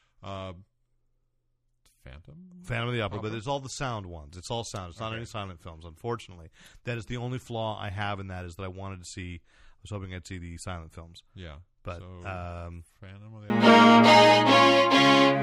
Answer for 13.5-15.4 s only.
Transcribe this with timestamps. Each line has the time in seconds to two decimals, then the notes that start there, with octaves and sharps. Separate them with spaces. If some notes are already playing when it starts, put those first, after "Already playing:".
Already playing: A#2 G#3
13.60 A#3 D#4
14.04 D#4 G#4
14.48 C#4 F4
14.92 C#3 G#3 C#4 F4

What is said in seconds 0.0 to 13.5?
Uh, Phantom. Phantom of the Opera, but Opera? it's all the sound ones. It's all sound. It's not Okay. any silent films, unfortunately. That is the only flaw I have in that is that I wanted to see. I was hoping I'd see the silent films, Yeah, but so, um, Phantom of the